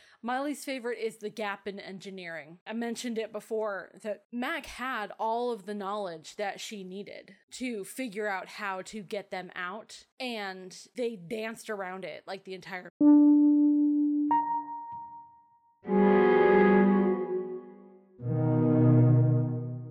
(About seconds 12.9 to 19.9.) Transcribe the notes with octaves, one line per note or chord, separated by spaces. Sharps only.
D4
A#5
F3 G3 B3 F#4 G#4
B2 D#3